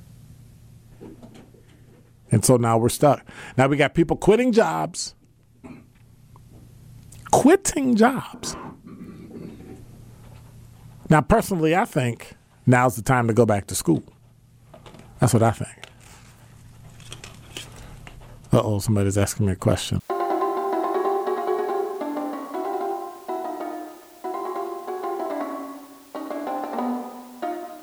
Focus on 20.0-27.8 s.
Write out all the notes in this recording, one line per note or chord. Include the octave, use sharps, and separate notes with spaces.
F4 G4
F4 G4
E4 F#4
F4 G4
F4 G4
E4 F#4
F4 G4
F#4 G#4
F4 G4
F#4 G#4
F4 G4
F#4 G#4
F#4 G#4
F4 G4
D4 E4
C4 D4
C#4 D#4
E4 F#4
F4 G4
F#4
F4 G4
E4 F#4
D#4 F4
D#4 F4
E4 F#4
F4 G4
F#4 G#4
F4 G4
F#4 G#4
F4 G4
E4 F#4
D4 E4
C#4 D#4
C#4 D#4
D4 E4
C4 D4
C4
A#3
B3
D#4 F4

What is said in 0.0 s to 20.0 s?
And so now we're stuck. Now we got people quitting jobs. Quitting jobs. Now, personally, I think now's the time to go back to school. That's what I think. Uh oh, somebody's asking me a question.